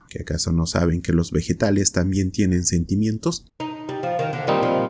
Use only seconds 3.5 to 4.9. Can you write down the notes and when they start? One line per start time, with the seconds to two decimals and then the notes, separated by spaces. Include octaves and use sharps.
3.60 D#4
3.89 G3
4.03 F3
4.19 D#3
4.33 D3
4.47 A#2 D#3 G3 C4 D#4
4.63 F3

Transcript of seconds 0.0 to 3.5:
¿Que acaso no saben que los vegetales también tienen sentimientos?